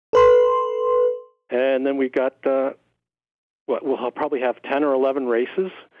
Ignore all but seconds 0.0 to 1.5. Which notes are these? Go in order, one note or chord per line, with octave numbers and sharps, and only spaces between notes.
A4 B4 C6